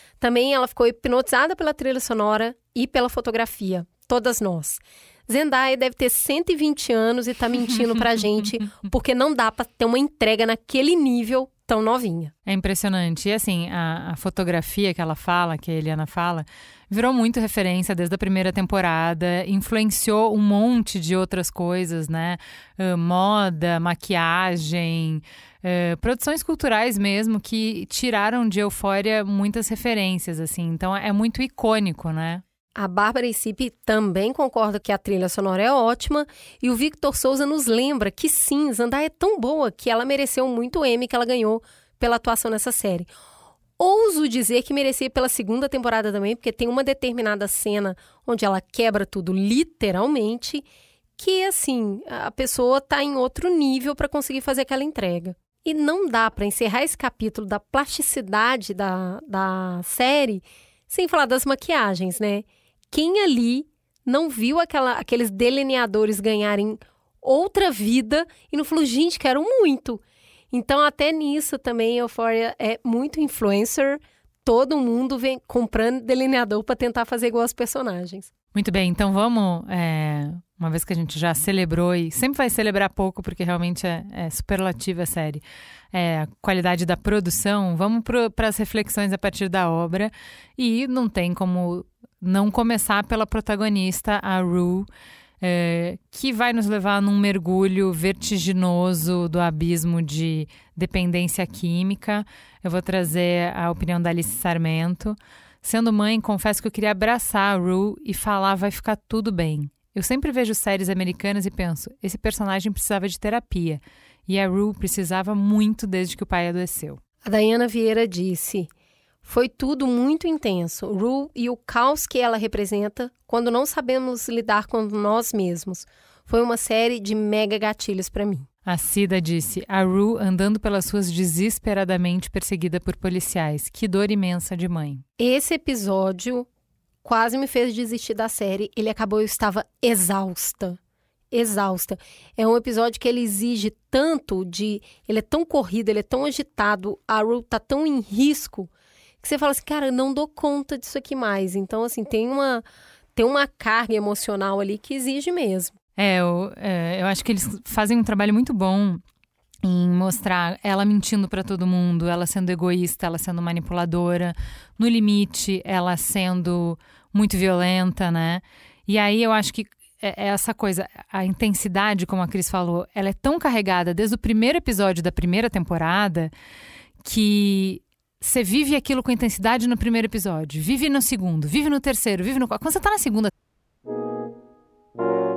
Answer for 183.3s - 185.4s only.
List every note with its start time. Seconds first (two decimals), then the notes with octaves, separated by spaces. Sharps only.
183.87 B2 A#3 D#4 G#4
184.96 A#2 F#3 C#4 F4 A#4